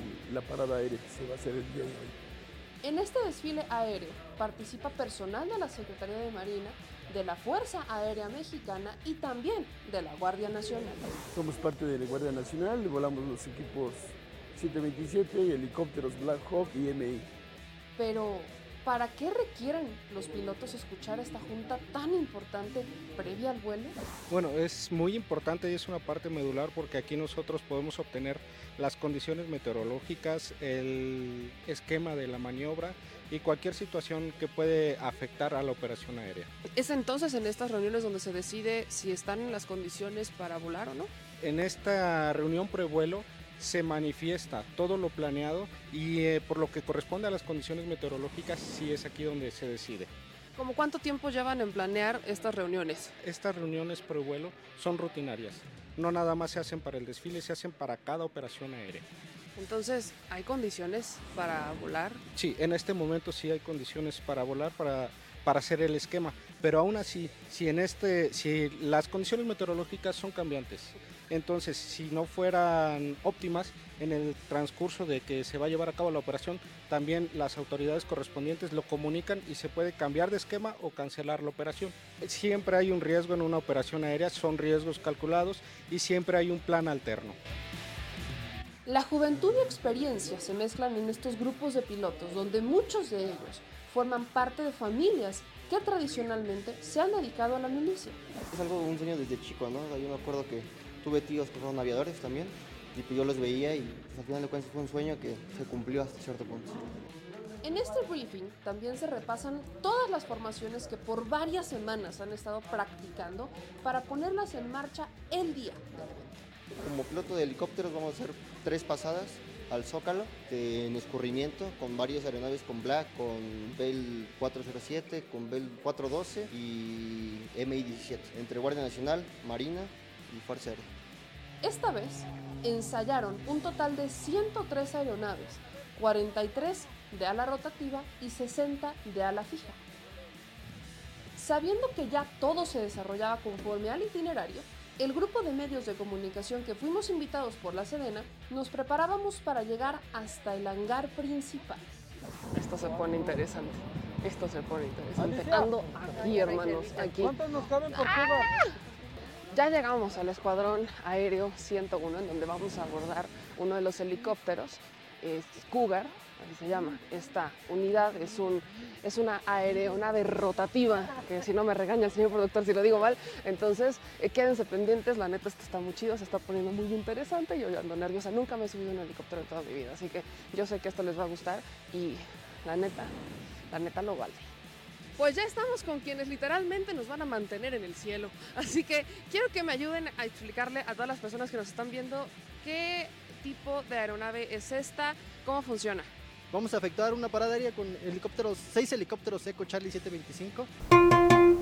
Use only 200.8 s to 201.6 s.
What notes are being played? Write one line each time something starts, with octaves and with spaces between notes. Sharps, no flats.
F4
F4
F4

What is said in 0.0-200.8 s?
la parada aérea que se va a hacer el día de hoy. En este desfile aéreo participa personal de la Secretaría de Marina, de la Fuerza Aérea Mexicana y también de la Guardia Nacional. Somos parte de la Guardia Nacional, volamos los equipos 727 y helicópteros Black Hawk y MI. Pero, ¿para qué requieren los pilotos escuchar esta junta tan importante previa al vuelo? Bueno, es muy importante y es una parte medular porque aquí nosotros podemos obtener las condiciones meteorológicas, el esquema de la maniobra y cualquier situación que puede afectar a la operación aérea. Es entonces en estas reuniones donde se decide si están en las condiciones para volar o no. En esta reunión prevuelo se manifiesta todo lo planeado y eh, por lo que corresponde a las condiciones meteorológicas sí es aquí donde se decide. ¿Cómo cuánto tiempo llevan en planear estas reuniones? Estas reuniones prevuelo son rutinarias. No nada más se hacen para el desfile, se hacen para cada operación aérea. Entonces, ¿hay condiciones para volar? Sí, en este momento sí hay condiciones para volar, para, para hacer el esquema, pero aún así, si, en este, si las condiciones meteorológicas son cambiantes, entonces si no fueran óptimas en el transcurso de que se va a llevar a cabo la operación, también las autoridades correspondientes lo comunican y se puede cambiar de esquema o cancelar la operación. Siempre hay un riesgo en una operación aérea, son riesgos calculados y siempre hay un plan alterno. La juventud y experiencia se mezclan en estos grupos de pilotos donde muchos de ellos forman parte de familias que tradicionalmente se han dedicado a la milicia. Es algo, un sueño desde chico, ¿no? Yo me acuerdo que tuve tíos que fueron aviadores también y pues yo los veía y pues, al final de cuentas fue un sueño que se cumplió hasta cierto punto. En este briefing también se repasan todas las formaciones que por varias semanas han estado practicando para ponerlas en marcha el día del evento. Como piloto de helicópteros vamos a hacer tres pasadas al Zócalo en escurrimiento con varias aeronaves con Black, con Bell 407, con Bell 412 y MI-17 entre Guardia Nacional, Marina y Fuerza Aérea. Esta vez ensayaron un total de 103 aeronaves, 43 de ala rotativa y 60 de ala fija. Sabiendo que ya todo se desarrollaba conforme al itinerario, el grupo de medios de comunicación que fuimos invitados por la Sedena nos preparábamos para llegar hasta el hangar principal. Esto se pone interesante. Esto se pone interesante. Ando aquí, hermanos, aquí. ¿Cuántos nos caben por ¡Ah! Ya llegamos al escuadrón aéreo 101, en donde vamos a abordar uno de los helicópteros, es Cougar, así se llama. Esta unidad es, un, es una aeronave rotativa, que si no me regaña el señor productor si lo digo mal. Entonces, eh, quédense pendientes, la neta esto está muy chido, se está poniendo muy interesante. Yo ando nerviosa, nunca me he subido un helicóptero en toda mi vida, así que yo sé que esto les va a gustar y la neta, la neta lo vale. Pues ya estamos con quienes literalmente nos van a mantener en el cielo. Así que quiero que me ayuden a explicarle a todas las personas que nos están viendo qué tipo de aeronave es esta, cómo funciona. Vamos a efectuar una parada aérea con helicópteros, seis helicópteros Eco Charlie 725.